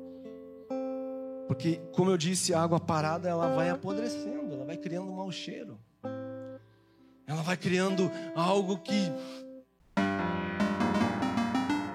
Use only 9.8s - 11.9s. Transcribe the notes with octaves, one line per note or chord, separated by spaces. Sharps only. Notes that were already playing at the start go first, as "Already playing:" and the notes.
G2 G3
F2
G2 G#3
F2 G#2 A#3
G#3
G2 A#2 A#3
C4
A#3
C4
D4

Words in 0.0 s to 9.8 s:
Porque, como eu disse, a água parada ela vai apodrecendo, ela vai criando um mau cheiro. Ela vai criando algo que